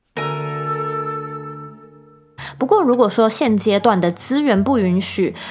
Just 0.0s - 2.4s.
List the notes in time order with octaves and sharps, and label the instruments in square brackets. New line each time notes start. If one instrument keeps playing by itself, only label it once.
[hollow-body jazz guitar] D2 [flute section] A4 E6 [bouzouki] A#4 G#5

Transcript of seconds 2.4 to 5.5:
不过如果说现阶段的资源不允许，